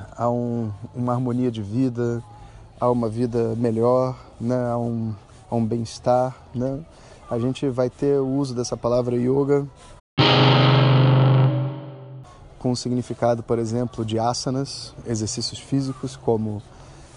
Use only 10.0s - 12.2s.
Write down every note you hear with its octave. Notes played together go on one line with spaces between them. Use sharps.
C3 D#4 G#4